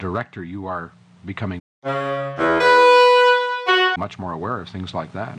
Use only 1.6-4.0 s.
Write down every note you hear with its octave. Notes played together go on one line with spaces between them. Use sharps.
C#3
E2
B4
F#4